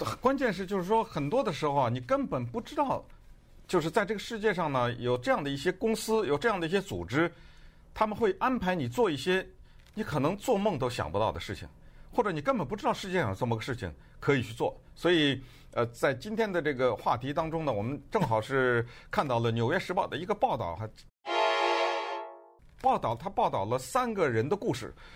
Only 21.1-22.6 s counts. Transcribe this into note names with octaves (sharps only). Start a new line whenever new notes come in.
F4 G#4 A#4 C#5 E5 A5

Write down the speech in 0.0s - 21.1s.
关键是就是说，很多的时候啊，你根本不知道，就是在这个世界上呢，有这样的一些公司，有这样的一些组织，他们会安排你做一些你可能做梦都想不到的事情。或者你根本不知道世界上有这么个事情可以去做，所以呃，在今天的这个话题当中呢，我们正好是看到了《纽约时报》的一个报道，哈，